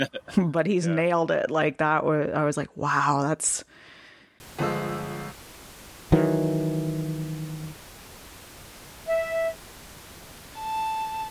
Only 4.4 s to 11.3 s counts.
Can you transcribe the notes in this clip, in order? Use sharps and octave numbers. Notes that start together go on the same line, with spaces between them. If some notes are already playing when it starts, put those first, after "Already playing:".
G1 F3 G#3 E6
D#3 E3 F#3
E5
A5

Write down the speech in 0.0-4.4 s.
but he's nailed it. Like that was, I was like, wow, that's.